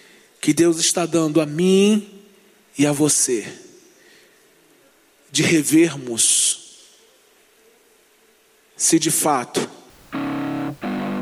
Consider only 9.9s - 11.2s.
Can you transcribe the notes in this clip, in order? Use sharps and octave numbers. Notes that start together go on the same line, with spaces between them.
C#3 C#4 D#4
G2 G3 B3 D4 F4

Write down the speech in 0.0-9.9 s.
que Deus está dando a mim e a você de revermos se de fato